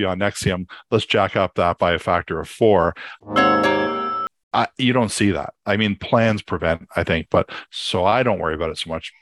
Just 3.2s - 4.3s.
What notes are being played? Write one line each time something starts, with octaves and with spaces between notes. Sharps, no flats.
D#2 G#2
C4 C#5 F#5 E6
A#3 G4 C#5